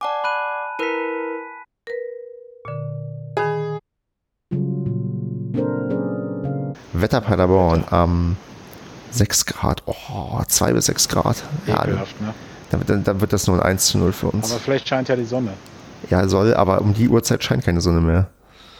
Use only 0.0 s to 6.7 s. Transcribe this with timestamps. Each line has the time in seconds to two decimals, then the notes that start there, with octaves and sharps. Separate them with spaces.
0.01 D5 F#5 G#5 A5 D6
0.24 B5 F#6 D#7
0.79 E4 A#4 B4 B6 D#7
1.87 A#4 B4
2.65 A#2 D3
3.37 D#3 G#4 B5
4.51 C#3 F#3 G3 F4
4.86 A#2
5.54 A#3 C4 D4 A4 A#4 C5
5.90 F#3 C#4 G#4 B4 D5
6.44 C#3 F5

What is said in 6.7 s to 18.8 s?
Wetter Paderborn am 6 Grad. Oh, 2 bis 6 Grad. Ekelhaft, ja, ne? Dann, dann, wird das nur ein 1 zu 0 für uns. Aber vielleicht scheint ja die Sonne. Ja, soll, aber um die Uhrzeit scheint keine Sonne mehr.